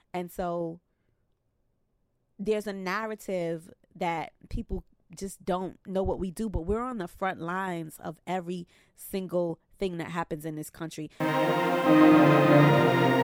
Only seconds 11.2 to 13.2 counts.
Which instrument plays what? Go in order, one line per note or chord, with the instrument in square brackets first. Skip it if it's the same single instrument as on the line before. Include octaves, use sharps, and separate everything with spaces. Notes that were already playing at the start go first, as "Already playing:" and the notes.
Already playing: [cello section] D#3 [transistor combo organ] C4
[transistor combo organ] A#4
F3
C4
C4
[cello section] D#3 [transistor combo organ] D#4
[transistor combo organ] F3
[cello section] D3 [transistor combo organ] C4
[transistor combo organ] D#4
[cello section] D3 [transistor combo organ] F3
[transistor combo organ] A#4
[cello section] C3 [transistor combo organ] F3
[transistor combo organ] A#4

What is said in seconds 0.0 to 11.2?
And so there's a narrative that people just don't know what we do, but we're on the front lines of every single thing that happens in this country.